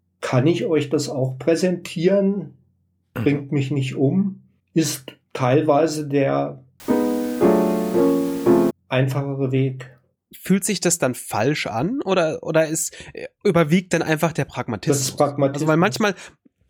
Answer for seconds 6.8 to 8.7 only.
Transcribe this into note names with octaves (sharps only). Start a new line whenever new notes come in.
G#3 B3 D#4
F#3 A3 D4 F4 G#4
F3 A#3 C#4
C#3 F3 A3 C4 F4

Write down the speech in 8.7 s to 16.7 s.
einfachere Weg. Fühlt sich das dann falsch an oder oder ist überwiegt dann einfach der Pragmatismus? Das ist Pragmatismus. Also weil manchmal